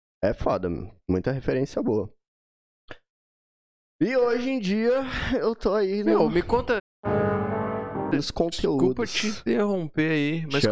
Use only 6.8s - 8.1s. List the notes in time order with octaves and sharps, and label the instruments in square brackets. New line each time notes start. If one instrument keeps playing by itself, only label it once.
[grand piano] A1 G2 D3 [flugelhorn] G#3
[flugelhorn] A3
[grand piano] D#3 G3 C4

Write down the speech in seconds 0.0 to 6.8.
é foda, muita referência boa. E hoje em dia, eu tô aí Meu, no, me conta.